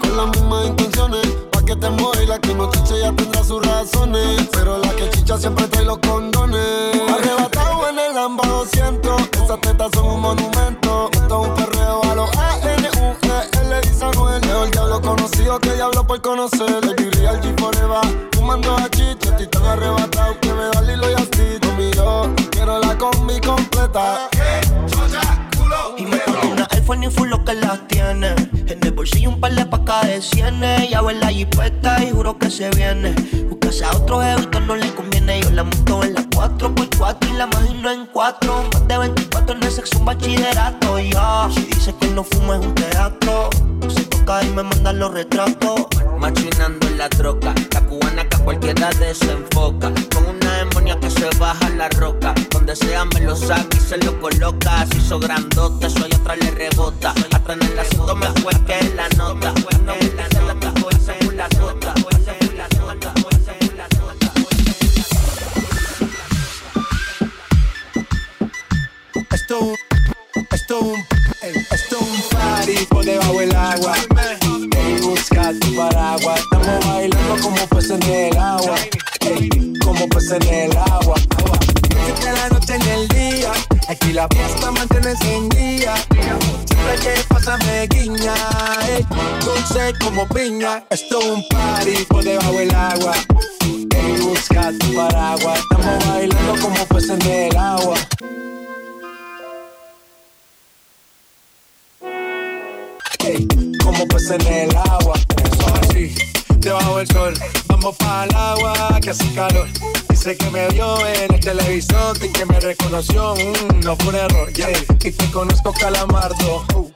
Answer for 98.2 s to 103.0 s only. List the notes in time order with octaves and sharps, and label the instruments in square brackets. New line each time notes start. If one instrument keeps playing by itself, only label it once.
[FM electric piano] A#3 B3 F4 [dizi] C5
[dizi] F4 [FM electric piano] D#6 G6
[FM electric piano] C5 E5
[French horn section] E3 A3 B3 C4 F#4
G#2 F#4